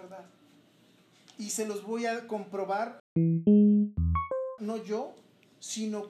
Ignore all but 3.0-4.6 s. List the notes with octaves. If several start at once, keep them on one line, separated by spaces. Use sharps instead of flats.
E3
G#3
E2
C#6
C5